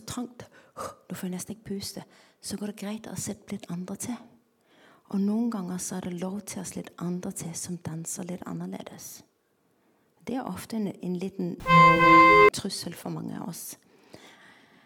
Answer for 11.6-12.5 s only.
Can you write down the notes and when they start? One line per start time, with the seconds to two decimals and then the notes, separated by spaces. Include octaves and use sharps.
11.68 E3 C5
11.98 E4 C5
12.29 G#4